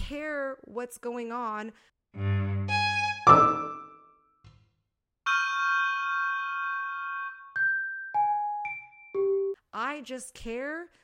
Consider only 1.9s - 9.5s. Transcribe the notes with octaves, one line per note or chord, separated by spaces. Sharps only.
G2
G#5
D6 E6
C#6 E6 F6 G6 D#7
G6
G#5
D7
G4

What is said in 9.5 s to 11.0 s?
I just care